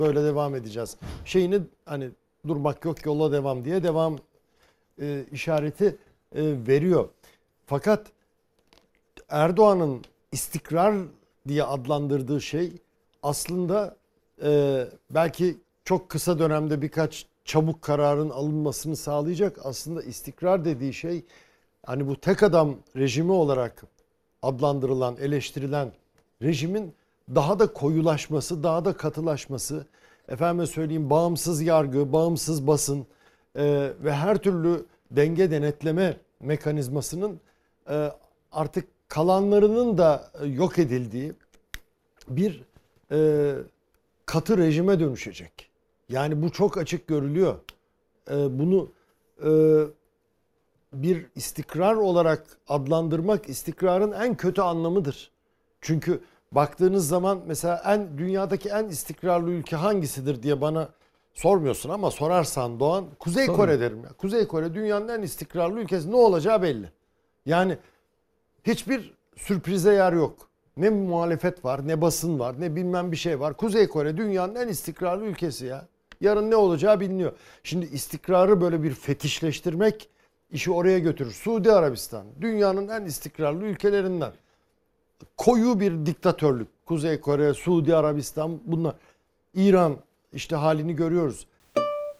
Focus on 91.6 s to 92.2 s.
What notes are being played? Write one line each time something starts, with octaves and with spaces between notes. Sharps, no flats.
D5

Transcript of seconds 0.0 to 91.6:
böyle devam edeceğiz. Şeyini hani durmak yok yola devam diye devam e, işareti e, veriyor. Fakat Erdoğan'ın istikrar diye adlandırdığı şey aslında e, belki çok kısa dönemde birkaç çabuk kararın alınmasını sağlayacak. Aslında istikrar dediği şey hani bu tek adam rejimi olarak adlandırılan, eleştirilen rejimin daha da koyulaşması, daha da katılaşması, efendime söyleyeyim bağımsız yargı, bağımsız basın e, ve her türlü denge denetleme mekanizmasının e, artık kalanlarının da yok edildiği bir e, katı rejime dönüşecek. Yani bu çok açık görülüyor. E, bunu e, bir istikrar olarak adlandırmak istikrarın en kötü anlamıdır. Çünkü baktığınız zaman mesela en dünyadaki en istikrarlı ülke hangisidir diye bana sormuyorsun ama sorarsan Doğan Kuzey Tabii. Kore derim ya. Kuzey Kore dünyanın en istikrarlı ülkesi. Ne olacağı belli. Yani hiçbir sürprize yer yok. Ne muhalefet var, ne basın var, ne bilmem bir şey var. Kuzey Kore dünyanın en istikrarlı ülkesi ya. Yarın ne olacağı biliniyor. Şimdi istikrarı böyle bir fetişleştirmek işi oraya götürür. Suudi Arabistan dünyanın en istikrarlı ülkelerinden. Koyu bir diktatörlük. Kuzey Kore, Suudi Arabistan bunlar. İran işte halini görüyoruz.